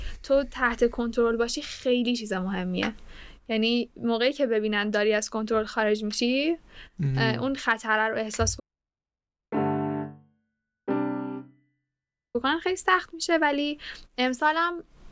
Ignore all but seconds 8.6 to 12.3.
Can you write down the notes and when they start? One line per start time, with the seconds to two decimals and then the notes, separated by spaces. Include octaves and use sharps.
9.52 G2 D3 A3
10.88 C3 G3 D4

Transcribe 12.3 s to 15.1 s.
بکنن خیلی سخت میشه. ولی امسالم